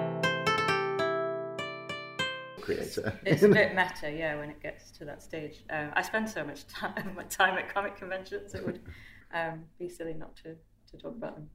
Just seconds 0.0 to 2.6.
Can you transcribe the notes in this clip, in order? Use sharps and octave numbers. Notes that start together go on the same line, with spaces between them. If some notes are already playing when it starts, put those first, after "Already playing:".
Already playing: C3 E3 A3
C5
A4
A4
G4
E4
D5
D5
C5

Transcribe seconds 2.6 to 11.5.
creator. it's a bit meta, yeah, when it gets to that stage. Um, I spend so much time, time at comic conventions, it would um, be silly not to, to talk about them.